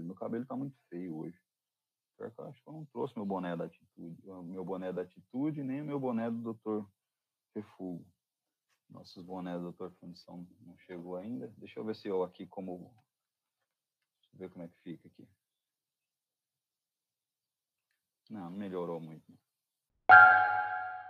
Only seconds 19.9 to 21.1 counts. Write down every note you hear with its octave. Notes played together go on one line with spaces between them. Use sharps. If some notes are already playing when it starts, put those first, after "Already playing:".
F#5 G#5 F6 G6 G#6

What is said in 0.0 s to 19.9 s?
Meu cabelo está muito feio hoje. Pior que eu acho que eu não trouxe meu boné da Atitude, meu boné da Atitude, nem o meu boné do Dr. Refugo. Nossos bonés do Dr. Fundição não chegou ainda. Deixa eu ver se eu aqui como... Deixa eu ver como é que fica aqui. Não, não melhorou muito.